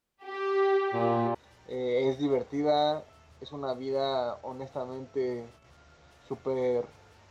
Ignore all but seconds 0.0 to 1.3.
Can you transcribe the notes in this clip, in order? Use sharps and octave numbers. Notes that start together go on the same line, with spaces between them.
G4
A#2